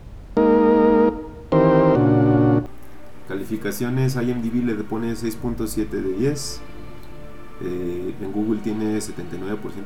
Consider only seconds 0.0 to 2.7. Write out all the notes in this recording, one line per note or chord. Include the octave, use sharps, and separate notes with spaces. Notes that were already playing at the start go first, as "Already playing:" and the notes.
G#3 A#3 D#4 A#4
D#3 E3 C4 G4 A#4 C5
A#2 C#3 D4 F#4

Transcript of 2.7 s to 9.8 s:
Calificaciones, IMDb le pone 6.7 de 10. Eh, en Google tiene 79%